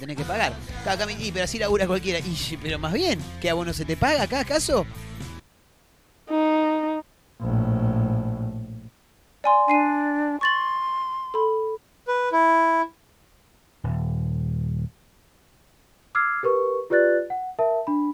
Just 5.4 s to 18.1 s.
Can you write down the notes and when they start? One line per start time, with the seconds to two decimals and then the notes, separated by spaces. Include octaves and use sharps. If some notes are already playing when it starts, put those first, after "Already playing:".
6.30 D#4
7.41 A#1 A2
9.44 D5 G#5 C6
9.68 D4 G#5 C7 D#7
10.41 C6 C#6 A6 F#7
11.34 A4 B5
12.07 B4
12.32 E4
13.84 D#1
16.15 D6 E6 F6 G#6 C7
16.43 G4 A#4 B4 C#6
16.90 F4 G4 B4 D5 F#6 A6
17.30 F#5
17.59 A#4 E5 A5
17.87 D4 B5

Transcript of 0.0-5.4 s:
tenés que pagar. Y, pero así labura cualquiera. Y, pero más bien, que a vos no se te paga acá, ¿acaso?